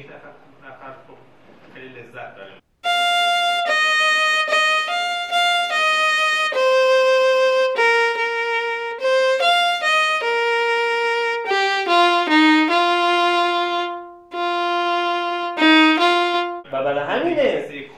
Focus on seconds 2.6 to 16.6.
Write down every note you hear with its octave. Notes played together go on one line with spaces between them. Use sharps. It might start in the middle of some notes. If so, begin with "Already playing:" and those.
F5
D#5
D#5
F5
F5
D#5
C5
A#4
A#4
C5
F5
D#5
A#4
G4
F4
D#4
F4
F4
D#4
F4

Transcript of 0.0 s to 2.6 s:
یک نفر نفر خب خیلی لذت داره.